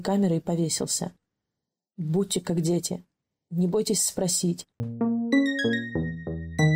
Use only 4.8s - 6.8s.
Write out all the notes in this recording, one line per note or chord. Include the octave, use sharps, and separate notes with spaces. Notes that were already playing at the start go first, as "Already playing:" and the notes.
Already playing: A#2
A#3
C#4 B6
A#6
G#6
A#2
A#6
E2
E2
D#3 B6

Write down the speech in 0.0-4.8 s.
камеры и повесился. Будьте как дети. Не бойтесь спросить